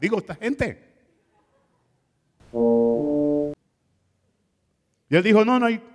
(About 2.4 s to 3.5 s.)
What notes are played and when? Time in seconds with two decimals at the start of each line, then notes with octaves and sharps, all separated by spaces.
2.54 A#2
2.96 D3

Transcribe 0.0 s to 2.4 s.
Digo, esta gente.